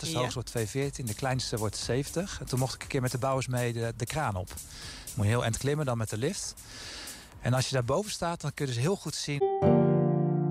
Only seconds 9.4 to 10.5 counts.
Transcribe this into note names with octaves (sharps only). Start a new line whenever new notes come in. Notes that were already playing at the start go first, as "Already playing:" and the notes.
Already playing: G4
D3 F3 A#3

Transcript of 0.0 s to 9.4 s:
Dus de Ja. hoogste wordt 214, de kleinste wordt 70. En toen mocht ik een keer met de bouwers mee de, de kraan op. Dan moet je heel eind klimmen, dan met de lift. En als je daarboven staat, dan kun je dus heel goed zien...